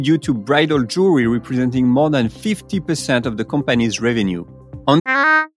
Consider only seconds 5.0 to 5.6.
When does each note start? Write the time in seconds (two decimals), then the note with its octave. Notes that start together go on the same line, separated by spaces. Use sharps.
5.07 C4
5.15 C#4
5.23 D#4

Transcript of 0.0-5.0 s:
due to bridal jewelry representing more than 50% of the company's revenue. On